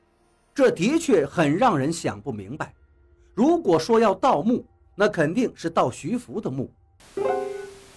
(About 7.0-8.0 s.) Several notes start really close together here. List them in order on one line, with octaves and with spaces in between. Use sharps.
G4 G#4 C5 F#5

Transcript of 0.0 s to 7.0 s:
这的确很让人想不明白。如果说要盗墓，那肯定是盗徐福的墓，